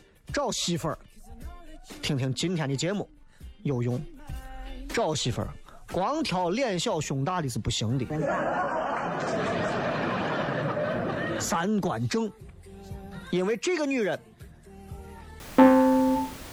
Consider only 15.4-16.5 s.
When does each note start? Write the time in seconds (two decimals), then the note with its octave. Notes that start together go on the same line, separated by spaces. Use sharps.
15.58 C4 A5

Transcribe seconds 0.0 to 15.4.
找媳妇儿，听听今天的节目有用。找媳妇儿，光挑脸小胸大的是不行的，三观正，因为这个女人